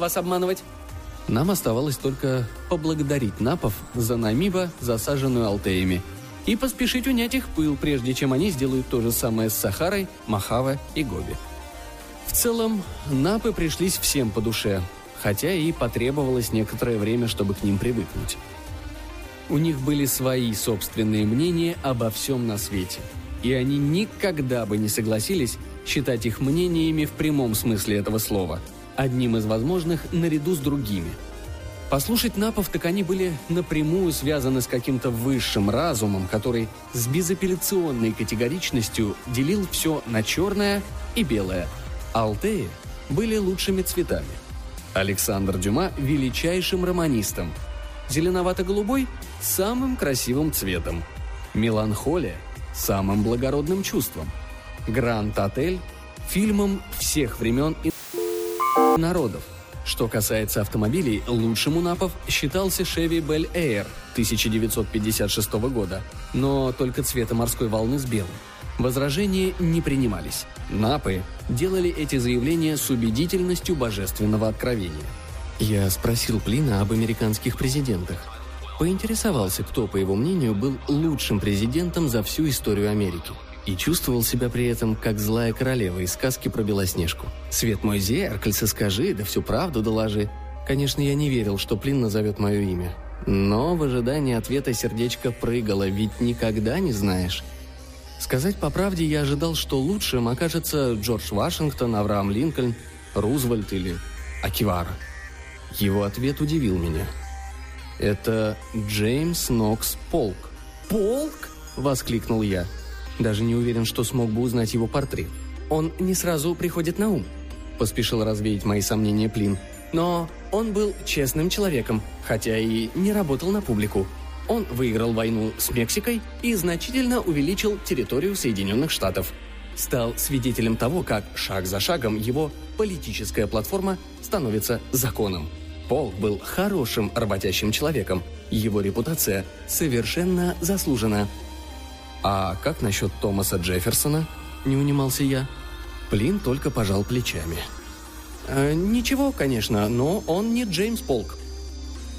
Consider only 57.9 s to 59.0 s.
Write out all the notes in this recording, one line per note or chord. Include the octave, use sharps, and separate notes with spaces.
F4 A4
C6 D6 C#7
C4 E4 A#4 D5 G5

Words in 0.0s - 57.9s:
вас обманывать». Нам оставалось только поблагодарить Напов за намиба, засаженную алтеями, и поспешить унять их пыл, прежде чем они сделают то же самое с Сахарой, Махава и Гоби. В целом, Напы пришлись всем по душе, хотя и потребовалось некоторое время, чтобы к ним привыкнуть. У них были свои собственные мнения обо всем на свете. И они никогда бы не согласились считать их мнениями в прямом смысле этого слова, одним из возможных наряду с другими. Послушать напов, так они были напрямую связаны с каким-то высшим разумом, который с безапелляционной категоричностью делил все на черное и белое. Алтеи были лучшими цветами. Александр Дюма– величайшим романистом– Зеленовато-голубой– самым красивым цветом. Меланхолия– самым благородным чувством. Гранд-отель– фильмом всех времен и